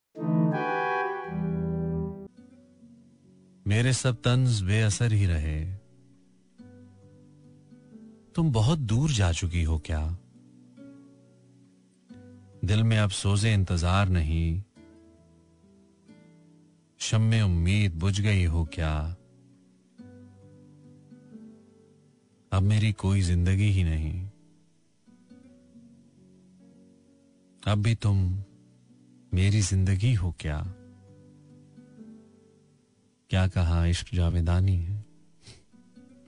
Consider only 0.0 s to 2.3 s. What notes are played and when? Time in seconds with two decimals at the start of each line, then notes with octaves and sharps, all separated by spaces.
0.17 D3 E3 A3 D#4
0.53 F#4 G4 B4 G5 G#5
1.26 E2 G3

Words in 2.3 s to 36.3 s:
मेरे सब तंज बेअसर ही रहे। तुम बहुत दूर जा चुकी हो क्या? दिल में अब सोजे इंतज़ार नहीं। शम उम्मीद बुझ गई हो क्या? अब मेरी कोई ज़िंदगी ही नहीं। अब भी तुम मेरी ज़िंदगी हो क्या? क्या कहा इश्क जावेदानी है?